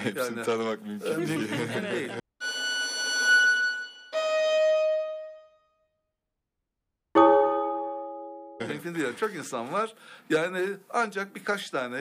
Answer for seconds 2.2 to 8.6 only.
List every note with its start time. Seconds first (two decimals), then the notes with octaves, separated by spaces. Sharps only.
2.43 F#6
4.14 D#5
7.15 E4 G#4 C#5 G#5 D#6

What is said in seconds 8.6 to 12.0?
Mümkün değil. Çok insan var. Yani ancak birkaç tane.